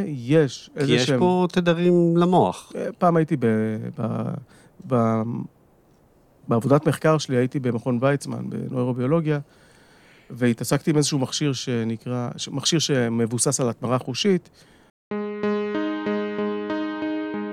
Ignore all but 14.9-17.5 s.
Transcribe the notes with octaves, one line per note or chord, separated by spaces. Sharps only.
G#3
G#3
D#4
G#3
G#3
D#4
D#4
G#3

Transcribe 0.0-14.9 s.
יש כי איזה יש שהם... פה תדרים למוח. אה, פעם הייתי ב... ב... ב... בעבודת מחקר שלי הייתי במכון ויצמן בנוירוביולוגיה, והתעסקתי עם איזשהו מכשיר שנקרא, מכשיר שמבוסס על התמרה חושית,